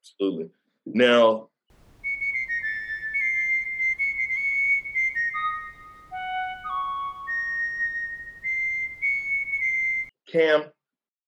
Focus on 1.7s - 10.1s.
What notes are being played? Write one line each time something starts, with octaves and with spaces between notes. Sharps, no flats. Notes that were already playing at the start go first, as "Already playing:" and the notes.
C#7
C#7
C7
A#6
A6
C#7
C7
C7
C#7
C7
C7
C#7
C7
A#6
D#6
F#5
D#6
C#6
A#6
C7
C#7
C#7
C7